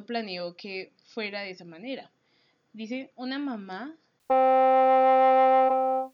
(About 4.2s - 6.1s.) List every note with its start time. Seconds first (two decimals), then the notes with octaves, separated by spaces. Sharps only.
4.31 C4
5.70 C4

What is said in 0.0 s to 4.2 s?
planeó que fuera de esa manera. Dice, una mamá